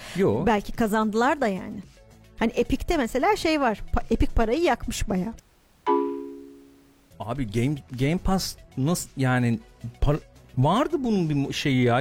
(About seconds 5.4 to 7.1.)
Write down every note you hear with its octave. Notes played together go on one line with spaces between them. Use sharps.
C#4 F4 G#4 A5 B5